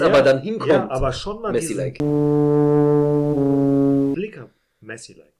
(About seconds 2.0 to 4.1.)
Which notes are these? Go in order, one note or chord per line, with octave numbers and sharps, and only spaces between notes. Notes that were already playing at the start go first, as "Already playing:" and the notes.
Already playing: D3
C#3